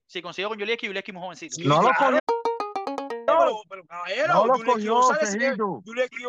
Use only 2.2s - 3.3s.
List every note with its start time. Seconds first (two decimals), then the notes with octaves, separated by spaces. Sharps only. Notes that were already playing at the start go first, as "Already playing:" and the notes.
2.29 A#4
2.45 A#4
2.60 G#4
2.76 G4
2.87 C#4
2.98 C#4
3.10 A#3